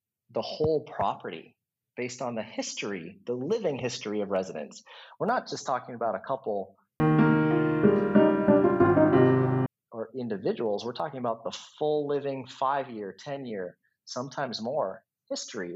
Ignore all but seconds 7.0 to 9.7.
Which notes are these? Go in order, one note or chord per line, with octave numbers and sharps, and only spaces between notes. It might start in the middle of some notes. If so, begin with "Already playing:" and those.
Already playing: D#3 A#3
A#3
F4
G3 G#3
G3 D#4
G3 D4
F4
G#1 F4
D#4
C3 F4
C3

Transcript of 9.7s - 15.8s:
or individuals we're talking about the full living 5 year 10 year sometimes more history